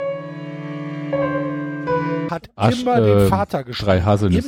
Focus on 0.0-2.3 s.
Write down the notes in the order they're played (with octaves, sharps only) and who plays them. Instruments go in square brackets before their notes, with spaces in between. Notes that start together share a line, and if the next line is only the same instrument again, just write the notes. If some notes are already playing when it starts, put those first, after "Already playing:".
Already playing: [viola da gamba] D3 E3 [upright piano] C#5
[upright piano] C#5
C5
[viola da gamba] D3 E3 [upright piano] B4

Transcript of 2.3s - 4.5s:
hat Asch- immer äh, den Vater gespielt. Drei Haselnüsse,